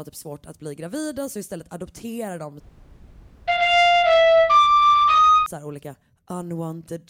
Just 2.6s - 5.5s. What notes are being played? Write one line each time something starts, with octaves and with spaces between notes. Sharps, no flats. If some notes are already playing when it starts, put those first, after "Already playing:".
F5
F5
E5
D6
D#6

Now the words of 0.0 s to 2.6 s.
har typ svårt att bli gravida så istället adopterar de